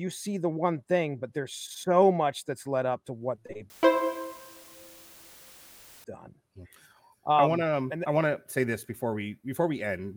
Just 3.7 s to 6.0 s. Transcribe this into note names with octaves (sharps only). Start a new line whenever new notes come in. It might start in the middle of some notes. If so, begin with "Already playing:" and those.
E4 C5